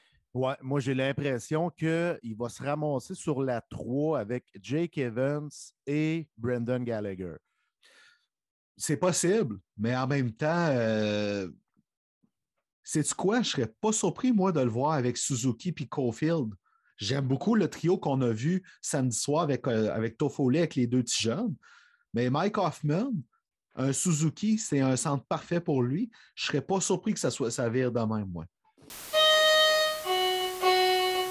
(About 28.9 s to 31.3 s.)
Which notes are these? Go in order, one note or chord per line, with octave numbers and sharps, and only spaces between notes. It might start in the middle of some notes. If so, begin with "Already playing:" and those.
D#5
F#4
F#4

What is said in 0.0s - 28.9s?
Ouais, moi, j'ai l'impression qu'il va se ramasser sur la 3 avec Jake Evans et Brendan Gallagher. C'est possible, mais en même temps, euh, sais-tu quoi? Je serais pas surpris, moi, de le voir avec Suzuki et Caulfield. J'aime beaucoup le trio qu'on a vu samedi soir avec, euh, avec Toffoli, avec les deux petits jeunes. Mais Mike Hoffman, un Suzuki, c'est un centre parfait pour lui. Je serais pas surpris que ça, soit, ça vire de même, moi.